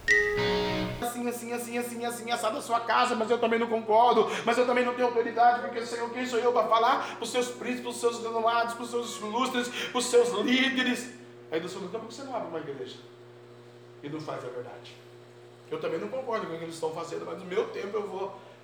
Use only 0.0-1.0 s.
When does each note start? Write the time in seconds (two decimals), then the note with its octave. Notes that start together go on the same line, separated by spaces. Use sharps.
0.08 G#4 A#6 B6
0.38 B1 D#4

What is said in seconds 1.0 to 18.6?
assim, assim, assim, assim, assim, assado a sua casa, mas eu também não concordo, mas eu também não tenho autoridade, porque Senhor, quem sou eu para falar para os seus príncipes, para os seus renomados, para os seus ilustres, para os seus líderes? Aí Deus falou, então por que você não abre uma igreja? E não faz a verdade. Eu também não concordo com o que eles estão fazendo, mas no meu tempo eu vou